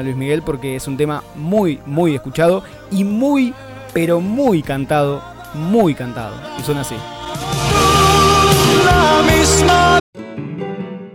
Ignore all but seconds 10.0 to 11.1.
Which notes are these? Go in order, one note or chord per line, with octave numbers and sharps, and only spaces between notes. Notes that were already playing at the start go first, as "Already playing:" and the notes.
F#3 A3 E4
D3 G3
E3
F#3 D4 G4 B4
G3
F#3 G3 A3